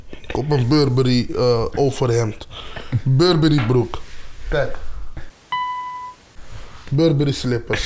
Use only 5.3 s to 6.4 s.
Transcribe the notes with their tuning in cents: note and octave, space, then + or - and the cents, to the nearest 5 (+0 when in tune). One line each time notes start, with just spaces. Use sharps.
B5 +15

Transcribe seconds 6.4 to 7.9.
Burberry slippers.